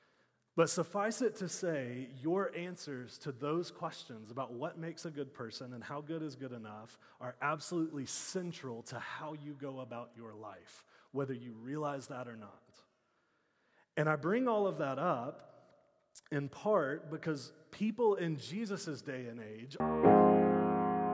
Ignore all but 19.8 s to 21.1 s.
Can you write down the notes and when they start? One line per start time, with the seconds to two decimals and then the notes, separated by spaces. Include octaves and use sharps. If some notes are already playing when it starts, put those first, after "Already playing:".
Already playing: D#2 D#3 A#3
20.03 G#2 F3 G#3 C4